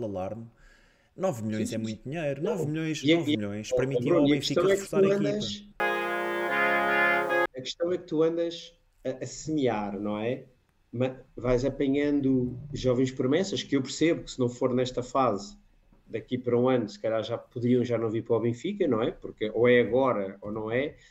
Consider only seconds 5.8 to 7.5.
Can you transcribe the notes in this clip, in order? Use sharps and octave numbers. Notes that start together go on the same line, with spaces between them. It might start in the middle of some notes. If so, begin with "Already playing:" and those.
Already playing: A#2 F3 G#3 G#4
C#3 F3 G#3 F4
F4
C#3 F3 G#4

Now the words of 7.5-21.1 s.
A questão é que tu andas a, a semear, não é? Mas vais apanhando jovens promessas, que eu percebo que se não for nesta fase, daqui para um ano, se calhar já podiam já não vir para o Benfica, não é? Porque ou é agora ou não é.